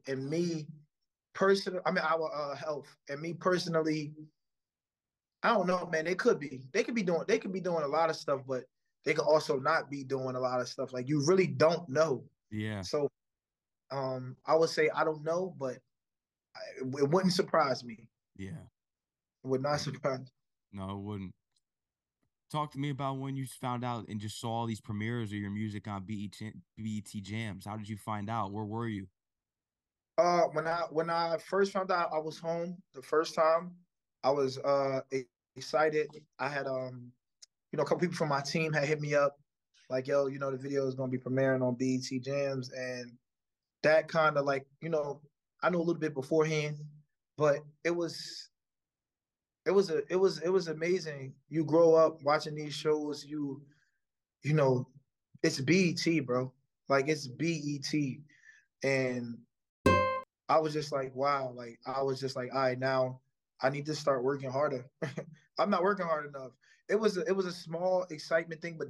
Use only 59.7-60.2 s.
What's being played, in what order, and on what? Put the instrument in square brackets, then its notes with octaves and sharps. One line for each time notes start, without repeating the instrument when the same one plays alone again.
[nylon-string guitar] C5